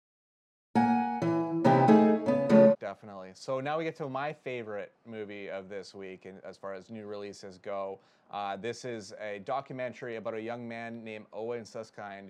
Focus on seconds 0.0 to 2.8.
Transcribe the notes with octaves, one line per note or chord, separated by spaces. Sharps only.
A#3 F#5 G#5
E3
C3 E3 B3 D#4 E4 G4
A3 D#4 G#4
C#3 B3
C#3 F3 G#3 A3 B3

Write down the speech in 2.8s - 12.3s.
Definitely. So now we get to my favorite movie of this week, and as far as new releases go, uh, this is a documentary about a young man named Owen Suskind